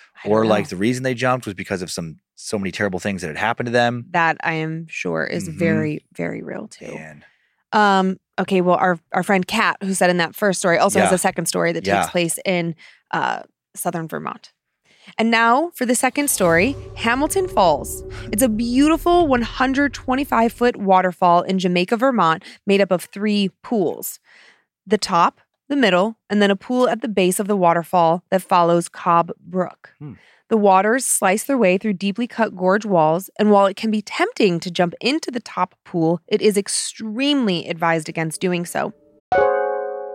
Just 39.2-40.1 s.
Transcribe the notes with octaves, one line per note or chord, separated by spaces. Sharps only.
G#4 C5 C#5 F#5